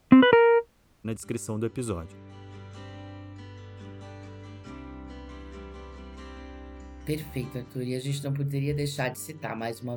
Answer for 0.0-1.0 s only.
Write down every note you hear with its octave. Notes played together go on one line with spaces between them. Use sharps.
C4
B4
A#4